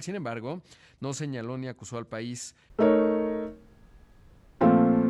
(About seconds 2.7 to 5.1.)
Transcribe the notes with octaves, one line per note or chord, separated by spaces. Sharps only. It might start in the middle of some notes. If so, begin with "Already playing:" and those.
A3 D#4 A#4 C#5
A#2 F3 A3 C4 F4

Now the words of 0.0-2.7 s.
Sin embargo, no señaló ni acusó al país